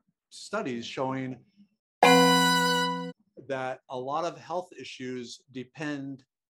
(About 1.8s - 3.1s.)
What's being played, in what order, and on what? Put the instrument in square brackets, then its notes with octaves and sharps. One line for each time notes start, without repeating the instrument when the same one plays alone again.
[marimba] F3 C4 [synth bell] B4 [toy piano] F#5 [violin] B5 F#6